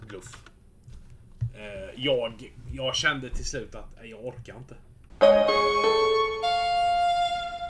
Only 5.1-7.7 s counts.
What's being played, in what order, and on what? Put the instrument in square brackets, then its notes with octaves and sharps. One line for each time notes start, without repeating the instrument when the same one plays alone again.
[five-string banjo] G#3 C#5 D#5
[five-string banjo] G#4 [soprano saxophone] C#6
[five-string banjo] A4
[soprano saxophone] F5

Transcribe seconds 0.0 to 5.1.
bluff. Eh, jag, jag kände till slut att nej, jag orkar inte.